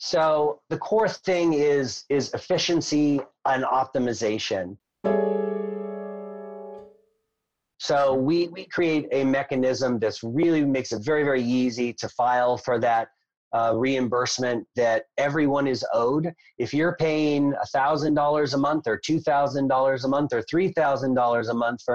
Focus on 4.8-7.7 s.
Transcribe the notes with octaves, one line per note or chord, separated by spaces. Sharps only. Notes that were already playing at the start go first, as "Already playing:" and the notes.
G3 G#4 A4 C#5 D5 E5